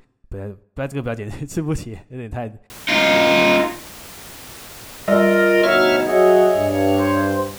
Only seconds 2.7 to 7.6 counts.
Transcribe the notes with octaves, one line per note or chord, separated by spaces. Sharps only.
D#4 F4
G3 F4 A#4 D5 D#5
D2 B2 B3 D#4 C#5 E5 F6
F#3 F#4 G#4 C#5 D#5 E5
G2
C5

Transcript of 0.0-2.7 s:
不要不要这个不要简吃不起，有点太